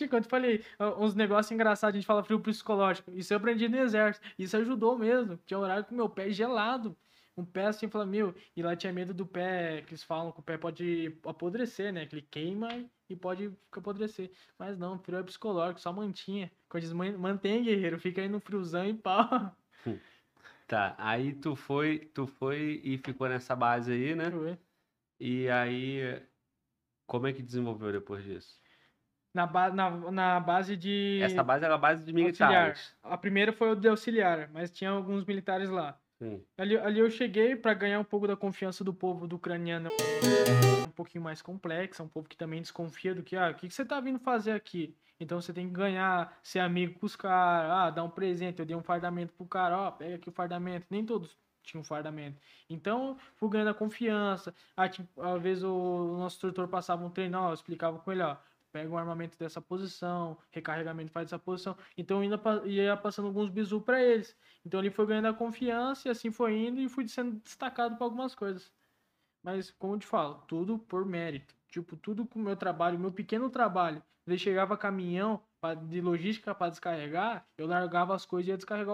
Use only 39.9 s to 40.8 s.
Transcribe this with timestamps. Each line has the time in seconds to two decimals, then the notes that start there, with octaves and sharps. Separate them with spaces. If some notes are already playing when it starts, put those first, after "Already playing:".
Already playing: A4
39.99 D#3
40.22 G#3 B3
40.46 B2
40.62 G4